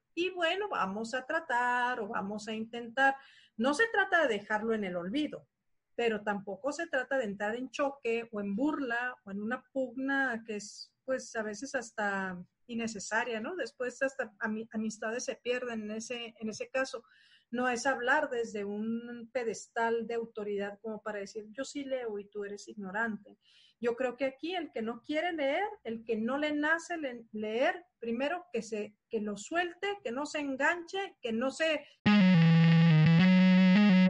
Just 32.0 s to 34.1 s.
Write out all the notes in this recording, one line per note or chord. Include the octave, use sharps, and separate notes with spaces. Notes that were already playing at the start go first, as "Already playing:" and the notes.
G#3
F#3
E3
D#3
E3
F#3
G#3
F#3